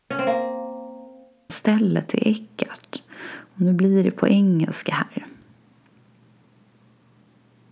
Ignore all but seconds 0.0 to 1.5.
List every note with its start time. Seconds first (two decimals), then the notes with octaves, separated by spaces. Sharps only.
0.10 C#4
0.19 C4
0.27 A#3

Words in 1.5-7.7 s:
ställer till Eckart. Och nu blir det på engelska här.